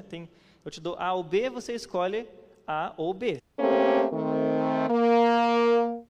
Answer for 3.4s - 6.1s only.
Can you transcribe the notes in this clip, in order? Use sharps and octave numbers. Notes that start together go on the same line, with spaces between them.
A3 A#3 C4 C#4 G4 A4
D#3 A3 C4
A#3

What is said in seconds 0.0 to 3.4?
Tem, eu te dou A ou B, você escolhe A ou B.